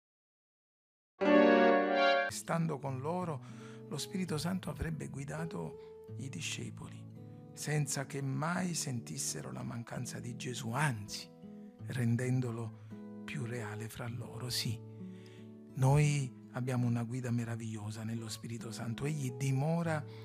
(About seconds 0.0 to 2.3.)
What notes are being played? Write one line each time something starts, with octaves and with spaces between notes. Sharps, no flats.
G3 A#3 D4 F#4 C#5
C#5 F5 G5